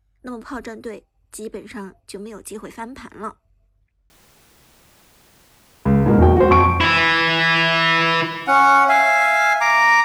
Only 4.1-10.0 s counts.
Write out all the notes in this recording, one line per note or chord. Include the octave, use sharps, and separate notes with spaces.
C#2
G#2 B2 A#3 E4
E1 F#4 G5
F#4 C5
F2 C#6 D7
E3 E4
C#4 F#5
E5 F5 G#5
A#5 D6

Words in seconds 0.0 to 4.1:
那么炮战队基本上就没有机会翻盘了。